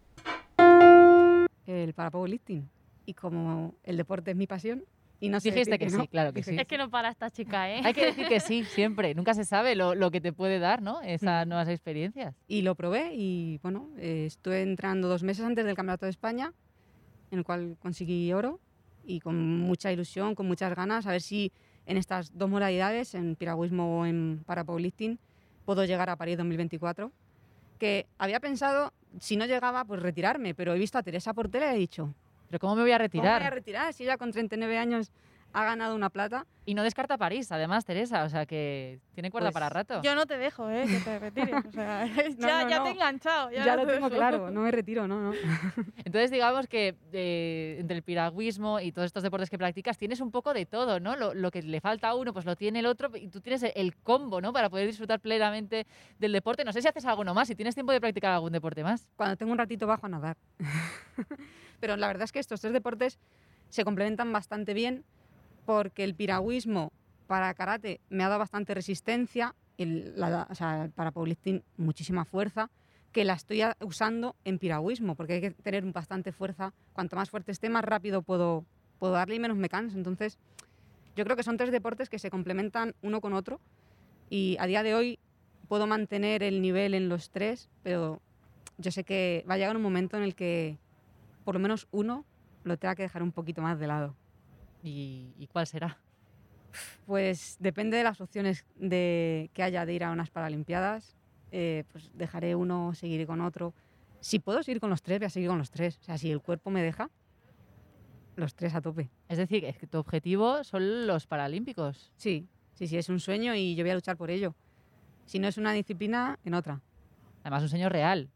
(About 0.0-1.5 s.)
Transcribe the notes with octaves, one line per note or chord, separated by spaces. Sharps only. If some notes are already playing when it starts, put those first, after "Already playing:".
F4
F4